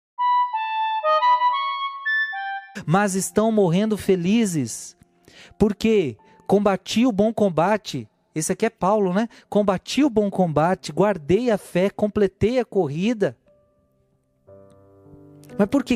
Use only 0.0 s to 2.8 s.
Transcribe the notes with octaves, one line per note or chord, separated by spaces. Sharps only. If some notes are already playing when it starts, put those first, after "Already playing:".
B5
A5
D#5
B5
B5
C#6
A6
G5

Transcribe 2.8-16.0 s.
mas estão morrendo felizes. Por quê? Combati o bom combate. Esse aqui é Paulo, né? Combati o bom combate, guardei a fé, completei a corrida. Mas por que,